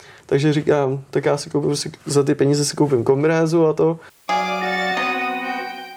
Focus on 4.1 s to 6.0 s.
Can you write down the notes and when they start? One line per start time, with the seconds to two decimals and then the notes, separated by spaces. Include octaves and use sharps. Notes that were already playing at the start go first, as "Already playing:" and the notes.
4.29 F#3 G#4 D5 F5 D6
4.63 F#4 A6 C#7
4.97 F#3 B3 C4 D#6
5.44 G5